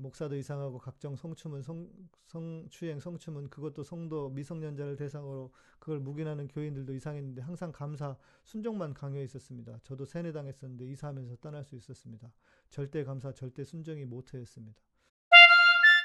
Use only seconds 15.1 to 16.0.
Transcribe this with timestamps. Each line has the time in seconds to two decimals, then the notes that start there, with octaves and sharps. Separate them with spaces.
15.32 F5
15.49 F6
15.83 A6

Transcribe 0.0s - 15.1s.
목사도 이상하고 각종 성추문 성, 성추행 성추문 그것도 성도 미성년자를 대상으로 그걸 묵인하는 교인들도 이상했는데 항상 감사 순종만 강요해 있었습니다. 저도 세뇌당했었는데 이사하면서 떠날 수 있었습니다. 절대 감사 절대 순종이 모토였습니다.